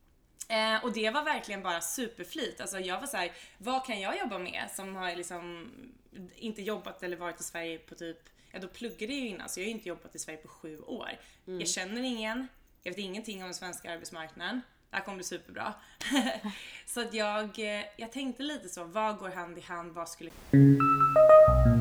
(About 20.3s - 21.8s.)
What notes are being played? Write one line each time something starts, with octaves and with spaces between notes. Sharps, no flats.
C#3
E6
E6
D#5
D#5
B1
A#2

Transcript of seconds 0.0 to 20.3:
Eh, och det var verkligen bara superflyt. Alltså jag var så här, vad kan jag jobba med som har liksom inte jobbat eller varit i Sverige på typ, ja då pluggade jag ju innan så jag har ju inte jobbat i Sverige på sju år. Jag känner ingen, jag vet ingenting om den svenska arbetsmarknaden. Det här kommer bli superbra. så att jag, eh, jag tänkte lite så, vad går hand i hand, vad skulle